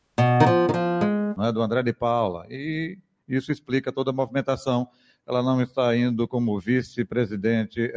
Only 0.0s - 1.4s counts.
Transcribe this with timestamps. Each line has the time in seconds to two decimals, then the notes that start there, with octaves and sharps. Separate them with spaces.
0.18 B2
0.40 D#3
0.47 F3
0.69 D#3
0.74 F3
1.01 G#3